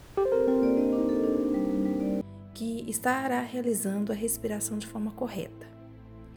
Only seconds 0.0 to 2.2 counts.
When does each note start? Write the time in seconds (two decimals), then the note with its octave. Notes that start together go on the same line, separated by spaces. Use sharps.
0.17 G4 A4
0.25 C5
0.32 C4 A#4
0.48 C4 F4
0.62 A#3 D5
0.77 D4 D#5
0.93 D4
0.98 D#4
1.09 A4
1.24 D4
1.38 A#4
1.54 G3
1.69 G3
1.85 G3
2.00 D5